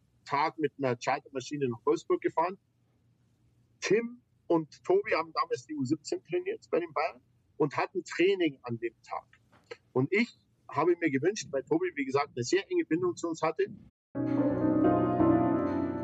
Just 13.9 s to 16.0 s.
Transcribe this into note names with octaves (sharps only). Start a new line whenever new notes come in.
B2 C#4 D#4
C4 D4
B1
C#4 D#4
B1 D#4 F4
B1 D4 E4
F#2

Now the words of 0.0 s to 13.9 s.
Tag mit einer Chartermaschine nach Wolfsburg gefahren. Tim und Tobi haben damals die U17 trainiert bei den Bayern und hatten Training an dem Tag. Und ich habe mir gewünscht, weil Tobi, wie gesagt, eine sehr enge Bindung zu uns hatte,